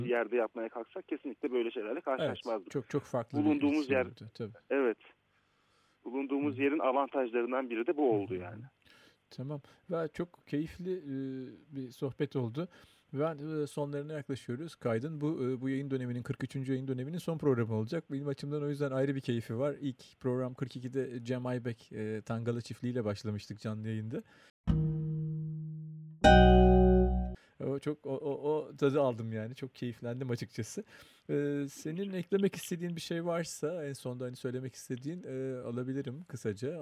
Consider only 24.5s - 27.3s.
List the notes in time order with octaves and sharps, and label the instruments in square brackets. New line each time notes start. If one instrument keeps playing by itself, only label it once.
[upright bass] D#3 E4
[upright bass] B1 [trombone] F#3 [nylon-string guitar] D#5 F#5 G5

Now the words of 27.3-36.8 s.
O çok o, o, o tadı aldım yani. Çok keyiflendim açıkçası. Ee, senin eklemek istediğin bir şey varsa en sonda hani söylemek istediğin e, alabilirim kısaca.